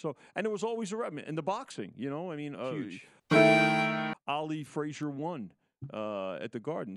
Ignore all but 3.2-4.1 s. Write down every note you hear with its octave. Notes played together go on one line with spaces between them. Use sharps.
D#3 A3 E4 G5